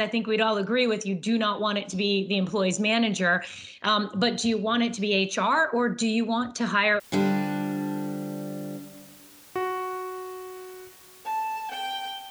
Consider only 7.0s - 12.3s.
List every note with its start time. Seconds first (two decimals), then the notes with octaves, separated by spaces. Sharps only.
7.12 D3 F3 G3 D4
9.56 F#4
11.24 A5
11.71 G5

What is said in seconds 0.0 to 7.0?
I think we'd all agree with you. Do not want it to be the employee's manager, um, but do you want it to be HR or do you want to hire